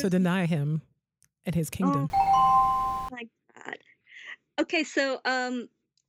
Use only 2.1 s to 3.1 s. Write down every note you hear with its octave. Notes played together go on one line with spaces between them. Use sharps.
G5
A#5
G5
C6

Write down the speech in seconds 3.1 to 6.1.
Oh my god. Okay, so um